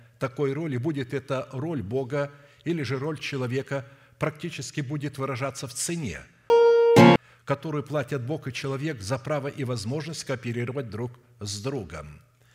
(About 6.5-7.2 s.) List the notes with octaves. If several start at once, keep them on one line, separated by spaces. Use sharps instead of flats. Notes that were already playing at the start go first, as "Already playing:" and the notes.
Already playing: A#4
C#3 F3 A#3 C#4